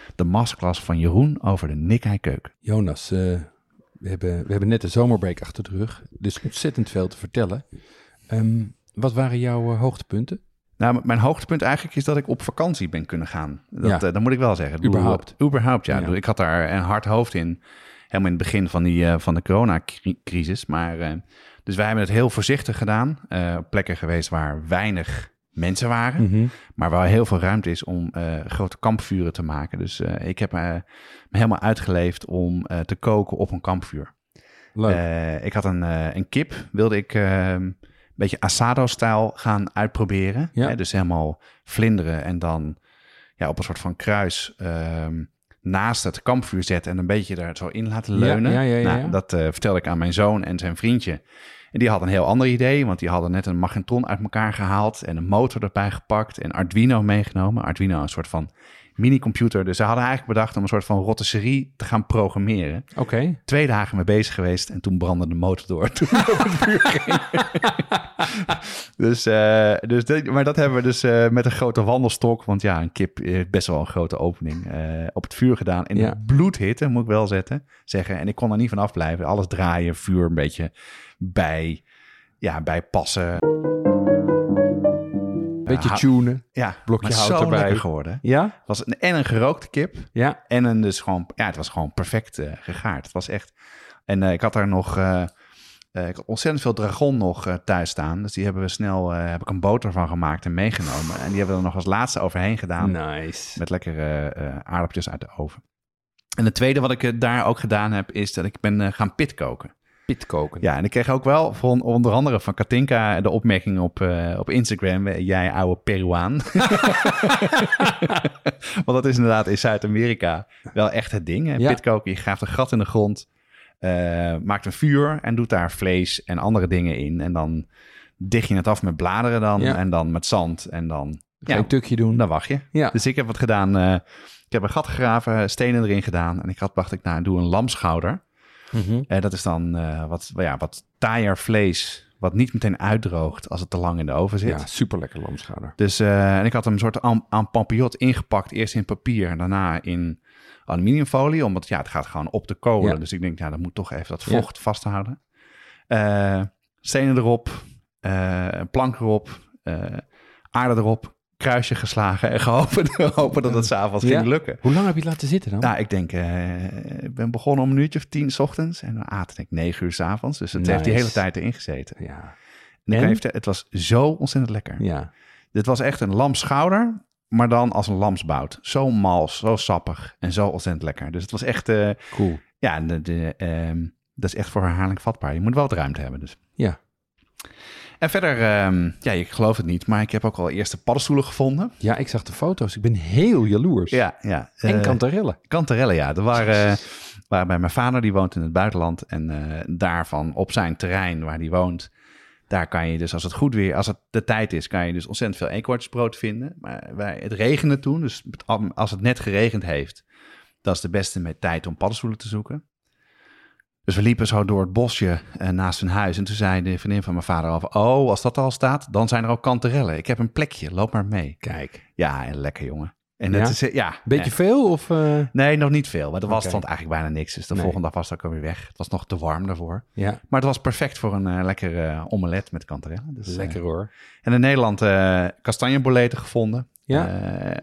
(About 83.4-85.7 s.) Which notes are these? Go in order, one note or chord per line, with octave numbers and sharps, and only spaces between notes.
D#3 A#4
D#3 B4
G2 C5
D#3 C#5
D#3 B4
G2
C#5
D#3
D5
D#3
G2
E3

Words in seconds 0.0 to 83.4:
de masterclass van Jeroen over de Nikkei keuken. Jonas, we, hebben, we hebben net de zomerbreak achter de rug, dus ontzettend veel te vertellen. Um, wat waren jouw hoogtepunten? Nou, mijn hoogtepunt eigenlijk is dat ik op vakantie ben kunnen gaan. Dat, ja. dat moet ik wel zeggen. Überhaupt. Überhaupt, ja. ja. Ik had daar een hard hoofd in helemaal in het begin van, die, uh, van de coronacrisis. Maar, uh, dus wij hebben het heel voorzichtig gedaan. Uh, plekken geweest waar weinig mensen waren. Mm -hmm. Maar waar heel veel ruimte is om grote kampvuren te maken. Dus ik heb me helemaal uitgeleefd om te koken op een kampvuur. Leuk. ik had een, een kip, wilde ik een beetje asado-stijl gaan uitproberen. Ja. Hè, dus helemaal vlinderen en dan ja, op een soort van kruis ehm, naast het kampvuur zetten en een beetje daar zo in laten leunen. Ja, ja, ja, nou, dat uh, vertelde ik aan mijn zoon en zijn vriendje. En die hadden een heel ander idee, want die hadden net een magnetron uit elkaar gehaald en een motor erbij gepakt en Arduino meegenomen. Arduino een soort van minicomputer. Dus ze hadden eigenlijk bedacht om een soort van rotisserie te gaan programmeren. Oké. Okay. Twee dagen mee bezig geweest en toen brandde de motor door toen op het vuur ging. dus, uh, dus maar dat hebben we dus uh, met een grote wandelstok, want ja, een kip heeft best wel een grote opening, uh, op het vuur gedaan. In Ja. bloedhitte, moet ik wel zetten, zeggen. En ik kon er niet van afblijven. Alles draaien, vuur een beetje bij, ja, bij passen.